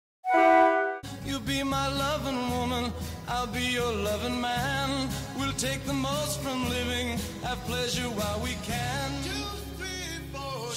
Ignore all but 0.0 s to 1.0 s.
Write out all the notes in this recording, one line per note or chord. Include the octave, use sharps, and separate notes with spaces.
E4 G4 B4 F#5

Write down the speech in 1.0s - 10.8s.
You'll be my loving woman, I'll be your loving man. We'll take the most from living, have pleasure while we can. Two, three, four.